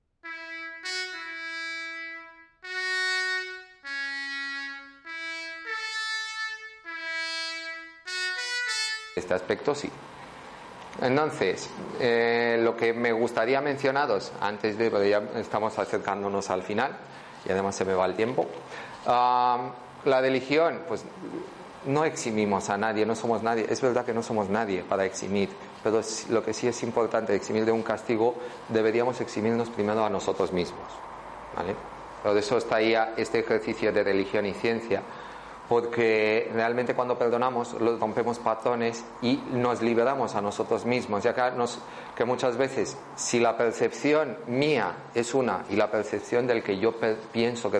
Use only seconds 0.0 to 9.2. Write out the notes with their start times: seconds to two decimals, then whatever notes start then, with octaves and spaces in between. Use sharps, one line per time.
0.24 E4
0.84 F#4
1.15 E4
2.65 F#4
3.85 C#4
5.06 E4
5.67 A4
6.87 E4
8.07 F#4
8.37 B4
8.67 A4